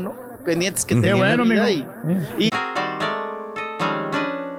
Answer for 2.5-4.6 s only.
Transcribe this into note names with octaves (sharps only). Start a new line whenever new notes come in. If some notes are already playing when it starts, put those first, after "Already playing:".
C4 F#4 G#4 A#4
D#3 G3 F#4 C5 D5
G#3 A3 A#4 D5
A4 D#5
D#3 F3 G3 G#3 C4 C#4
C#4 D4 B4 D#5